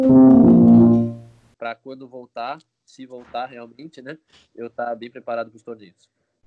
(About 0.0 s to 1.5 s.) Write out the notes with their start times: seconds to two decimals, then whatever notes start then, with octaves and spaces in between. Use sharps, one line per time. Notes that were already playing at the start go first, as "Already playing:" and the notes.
Already playing: C4
0.09 C3
0.27 A#3
0.43 F3
0.61 A#2
0.77 F4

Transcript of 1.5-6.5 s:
quando voltar se voltar realmente, né? Eu tá bem preparado para os torneios.